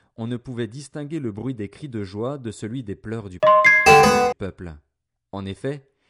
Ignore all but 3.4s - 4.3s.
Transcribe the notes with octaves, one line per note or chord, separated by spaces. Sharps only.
D#5 C6
G#6 C7
D3 G4 E7
B3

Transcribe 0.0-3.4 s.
on ne pouvait distinguer le bruit des cris de joie de celui des pleurs du